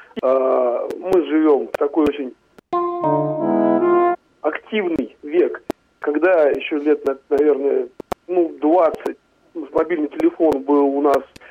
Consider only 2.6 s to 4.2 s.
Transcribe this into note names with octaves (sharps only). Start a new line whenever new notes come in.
F4
D3 D#4
G#3 B3 E4
F4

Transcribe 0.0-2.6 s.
э, мы живем в такой очень